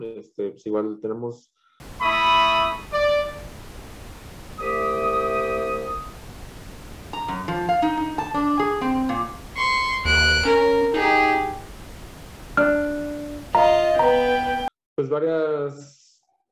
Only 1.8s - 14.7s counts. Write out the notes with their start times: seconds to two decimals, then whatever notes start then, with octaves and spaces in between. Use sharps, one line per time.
2.02 A3 E4 B5 C#6 D#6
2.93 D5
4.59 C2 A3 G4 D#6
7.13 A#5
7.28 F#2
7.48 F3
7.69 F5
7.82 D#4
7.97 D#4
8.18 A5
8.34 D4
8.59 G#4
8.81 C4
9.09 A#2
9.56 C6 C#6
10.05 D#2 F#6 D7
10.45 C#4 A#4
10.94 D#4 G4 G#4
12.57 D4 F6
13.55 F4 D#5 F5 A#5
13.99 B3 B4 G5 A#5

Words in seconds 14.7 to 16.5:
pues varias,